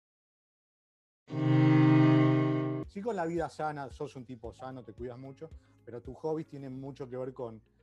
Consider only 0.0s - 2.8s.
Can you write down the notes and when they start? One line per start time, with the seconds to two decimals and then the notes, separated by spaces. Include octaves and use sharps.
1.33 C3 D#3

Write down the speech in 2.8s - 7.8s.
sí con la vida sana, sos un tipo sano, te cuidas mucho, pero tus hobbies tienen mucho que ver con,